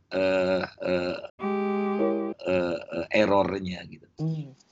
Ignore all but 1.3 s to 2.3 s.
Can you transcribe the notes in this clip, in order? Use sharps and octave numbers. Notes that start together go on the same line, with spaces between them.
G#3 G4
E4 A#4 C#5